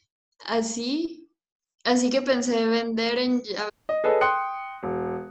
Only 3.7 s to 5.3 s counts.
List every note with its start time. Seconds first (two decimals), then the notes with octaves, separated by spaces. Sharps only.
3.89 D#5
4.04 G#4 A4 B4 C#5 D#5
4.21 G5 C6 D#6 F#6 C#7
4.83 E1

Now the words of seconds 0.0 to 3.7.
así Así que pensé vender en,